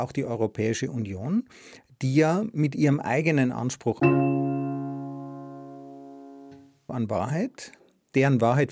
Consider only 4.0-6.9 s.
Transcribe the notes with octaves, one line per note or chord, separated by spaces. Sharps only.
C#3 F4 E7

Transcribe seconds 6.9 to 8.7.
an Wahrheit, deren Wahrheit